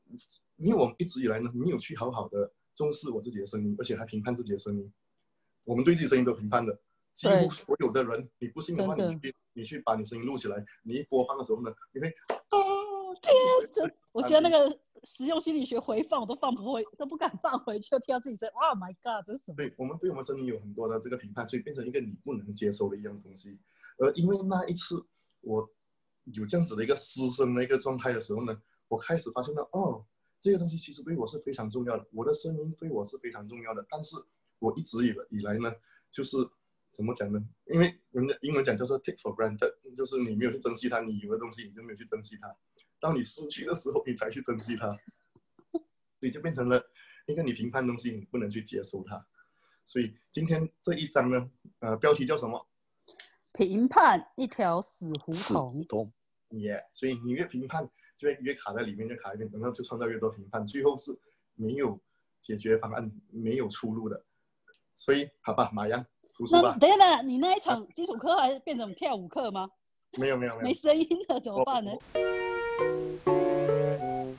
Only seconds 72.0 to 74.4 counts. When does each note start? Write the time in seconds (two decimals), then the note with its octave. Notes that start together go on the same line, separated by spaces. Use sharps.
72.15 F#4 A#4 D#5
72.79 D#3 F#4 B4 C6
73.27 D3 F4 F#4 C#5 A5
73.69 A4 A#4
73.99 C3 F#5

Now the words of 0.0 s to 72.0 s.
因为我们一直以来呢，没有去好好的重视我自己的声音，而且还评判自己的声音。我们对自己声音都评判的。几乎所有的人，你不信的话，你去你去把你声音录起来，你一播放的时候呢，你会啊天，真！我现在那个实用心理学回放我都放不回，都不敢放回去，听到自己声，，Oh，My God，这是什么？对我们对我们声音有很多的这个评判，所以变成一个你不能接受的一样东西。而因为那一次我有这样子的一个失声的一个状态的时候呢，我开始发现到，哦，这个东西其实对我是非常重要的，我的声音对我是非常重要的。但是我一直以来以来呢，就是。怎么讲呢？因为人家英文讲叫做 take for granted，就是你没有去珍惜它，你有的东西你就没有去珍惜它。当你失去的时候，你才去珍惜它，所以就变成了一个你评判东西，你不能去接受它。所以今天这一章呢，呃，标题叫什么？评判一条死胡同。耶！所以你越评判，就会越卡在里面，越卡在里面，然后就创造越多评判，最后是没有解决方案，没有出路的。所以，好吧，马洋。那等等，你那一场基础课还是变成跳舞课吗？没有没有没有，没 声音了怎么办呢？